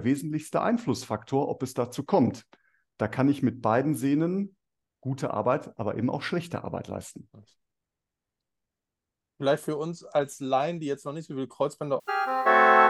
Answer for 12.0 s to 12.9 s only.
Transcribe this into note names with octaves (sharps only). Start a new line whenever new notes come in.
G4 G#4 F6
C4
A3 C4 F#4 A4 C#5 E5